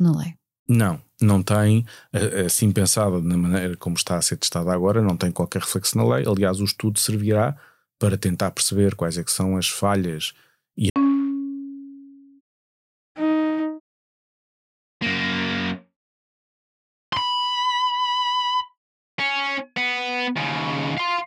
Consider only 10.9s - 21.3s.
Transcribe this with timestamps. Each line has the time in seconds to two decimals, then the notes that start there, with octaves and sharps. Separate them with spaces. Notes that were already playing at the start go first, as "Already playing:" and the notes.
10.96 C#4
13.17 D#4
15.02 F#2 A#3
17.13 B5 C6
19.19 C#4
19.77 B3
20.36 D#2 C#3
20.97 F5 C6